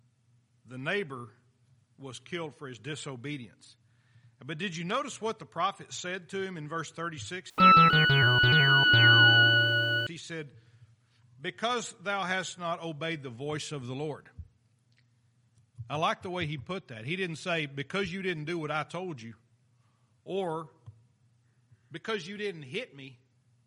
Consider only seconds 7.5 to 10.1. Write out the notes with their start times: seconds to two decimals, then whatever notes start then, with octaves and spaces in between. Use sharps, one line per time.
7.59 F#3 E6
7.77 E3
7.92 D#3 F#6
8.09 C#3
8.22 A#2
8.27 B2
8.43 B2
8.52 D#3
8.60 C#3
8.93 A#2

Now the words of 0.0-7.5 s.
the neighbor was killed for his disobedience. But did you notice what the prophet said to him in verse 36?